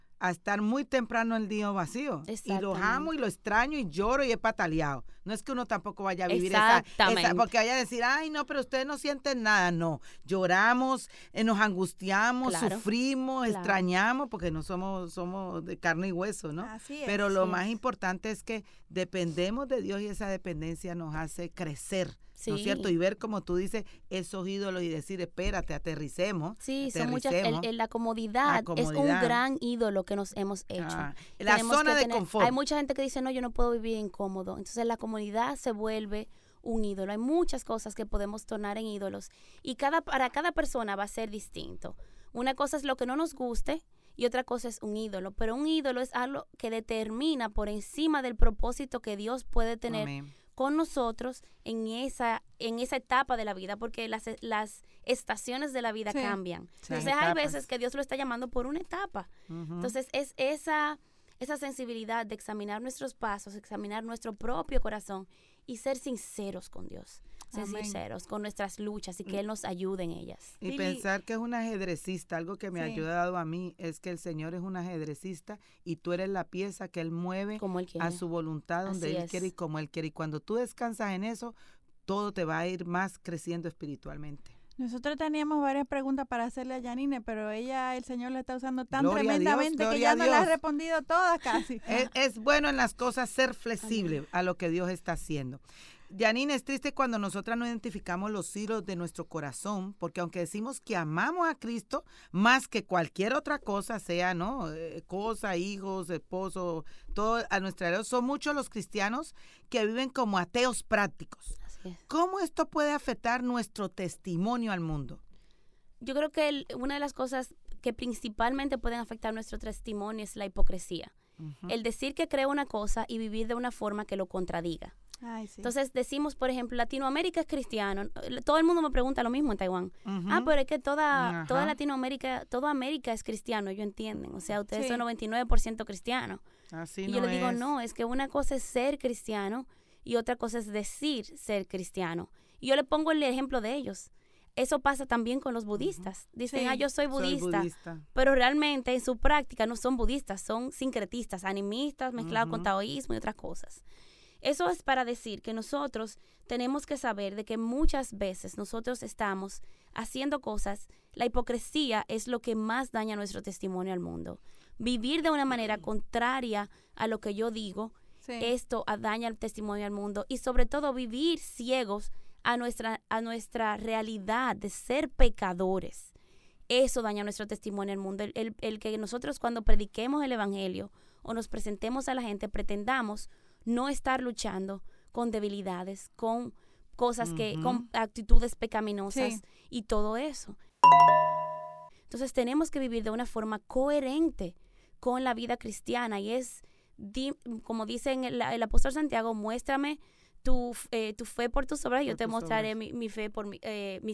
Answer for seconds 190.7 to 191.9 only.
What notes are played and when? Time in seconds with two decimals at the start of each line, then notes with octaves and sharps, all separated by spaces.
190.84 B5
190.92 F5
191.00 B5
191.08 D#5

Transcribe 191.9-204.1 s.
Entonces tenemos que vivir de una forma coherente con la vida cristiana y es como dice el, el, apóstol Santiago, muéstrame tu, eh, tu fe por tus obras, y yo te mostraré mi, fe por eh,